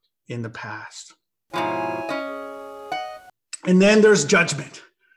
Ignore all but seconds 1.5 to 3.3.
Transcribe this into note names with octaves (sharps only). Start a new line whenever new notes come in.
G#2 B2 F3 E4 C#5 G#5
C#4 D#5
G#4
D#5 F#5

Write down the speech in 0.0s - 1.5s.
in the past.